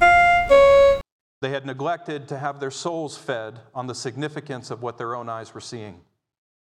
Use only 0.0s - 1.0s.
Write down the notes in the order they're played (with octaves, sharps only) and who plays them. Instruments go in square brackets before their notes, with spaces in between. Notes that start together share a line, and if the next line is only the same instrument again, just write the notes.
[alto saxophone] F5
C#5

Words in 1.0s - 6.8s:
they had neglected to have their souls fed on the significance of what their own eyes were seeing.